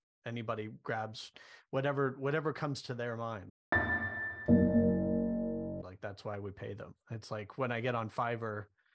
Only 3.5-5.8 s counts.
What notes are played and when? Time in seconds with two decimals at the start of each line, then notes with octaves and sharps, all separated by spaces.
3.72 A6
4.48 F#1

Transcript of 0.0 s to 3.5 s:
anybody grabs whatever whatever comes to their mind.